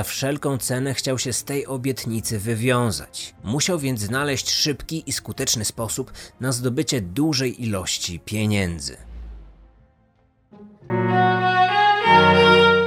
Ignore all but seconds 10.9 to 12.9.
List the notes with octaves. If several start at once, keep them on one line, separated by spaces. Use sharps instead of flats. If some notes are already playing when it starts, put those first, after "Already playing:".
Already playing: A#2 F#3
F#4
F#4
G#4
F#2 D#3 F#3 A#4
A#4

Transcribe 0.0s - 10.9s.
wszelką cenę chciał się z tej obietnicy wywiązać. Musiał więc znaleźć szybki i skuteczny sposób na zdobycie dużej ilości pieniędzy.